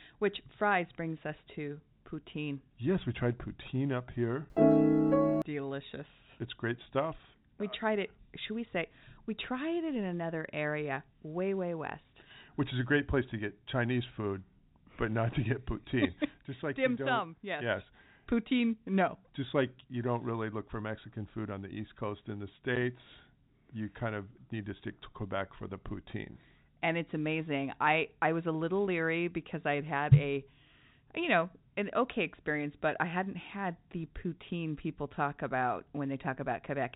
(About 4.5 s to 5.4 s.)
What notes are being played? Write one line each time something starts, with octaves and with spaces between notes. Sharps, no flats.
D#3 A3 C#4 E5
C#5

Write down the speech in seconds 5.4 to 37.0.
Delicious. It's great stuff. We tried it. Should we say we tried it in another area, way way west. Which is a great place to get Chinese food, but not to get poutine. Just like Dim sum, yes. Yes. Poutine, no. Just like you don't really look for Mexican food on the East Coast in the States, you kind of need to stick to Quebec for the poutine. And it's amazing. I I was a little leery because I had had a you know, an okay experience, but I hadn't had the poutine people talk about when they talk about Quebec.